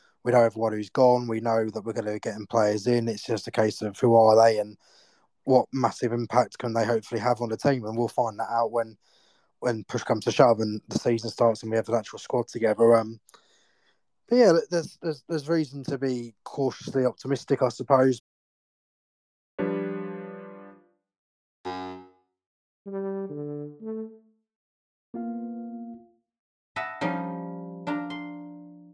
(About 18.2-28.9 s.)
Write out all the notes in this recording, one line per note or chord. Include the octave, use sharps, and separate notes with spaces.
F3 G3 D4 G4 B4 C#5
F#2
G3
D3
A3
A#3 B3 F4 F5
D#5 E5 F#5 A5 B5
F3 G3 C#4 D#4
D4 F4 A#5
C6